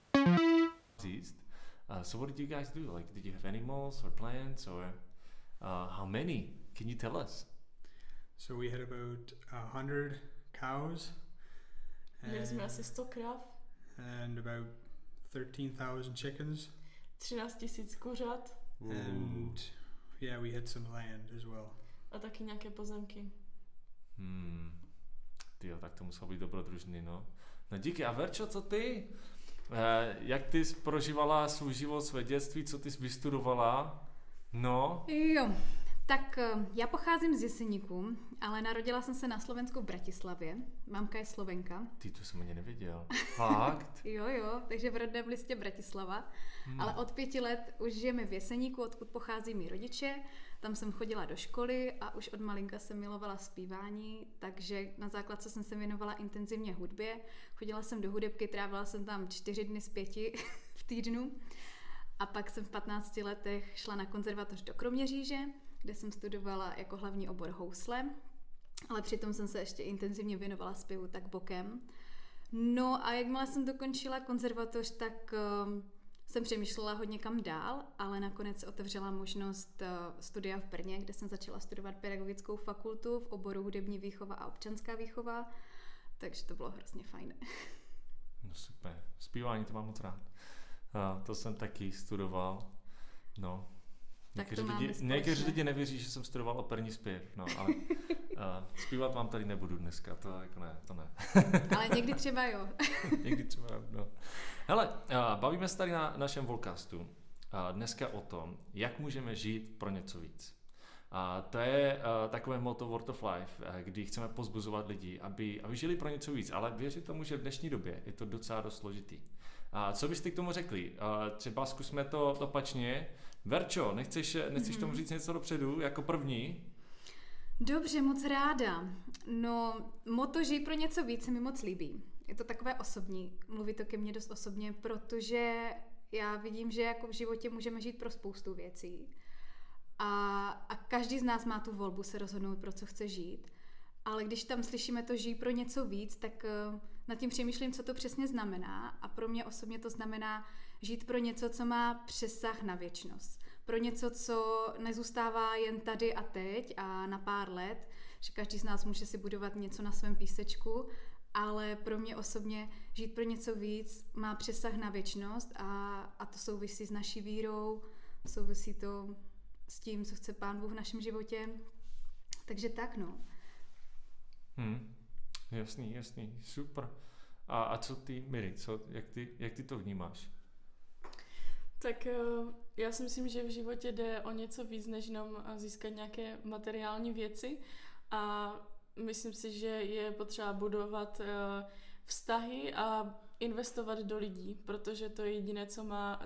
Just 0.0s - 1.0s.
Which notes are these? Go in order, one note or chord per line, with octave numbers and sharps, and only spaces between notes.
C#4
F3
E4